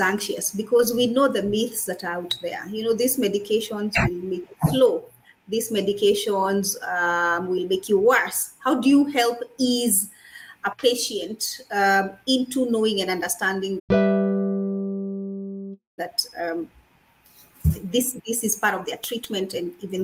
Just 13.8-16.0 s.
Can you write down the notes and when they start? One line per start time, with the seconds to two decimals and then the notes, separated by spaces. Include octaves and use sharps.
13.90 G3 B4 E5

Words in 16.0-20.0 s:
that um, this this is part of their treatment, and even